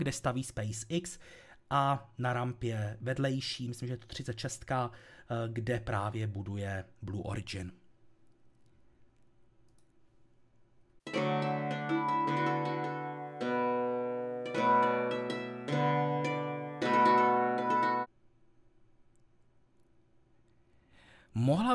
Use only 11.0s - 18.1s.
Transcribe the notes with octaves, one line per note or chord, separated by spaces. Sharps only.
E5
D3 F#3 A3 D5
E5
D4
E4
E5
D3 B3
F#4
A4
F#4
A4
B2 B3
D5
B2 F#3 A3 B4
D5
E5
E5
D3 B3
D5
B2 A3 B4
A4
F#4
A4
B4
A4
F#4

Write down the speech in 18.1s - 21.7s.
Mohla